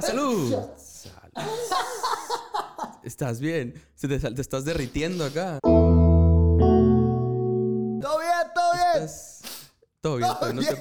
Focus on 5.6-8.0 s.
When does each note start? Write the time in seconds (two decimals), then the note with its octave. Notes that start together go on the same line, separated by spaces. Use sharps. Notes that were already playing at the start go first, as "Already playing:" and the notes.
5.64 E2 E3 B3 E4 A4
6.59 B2 A3 F#4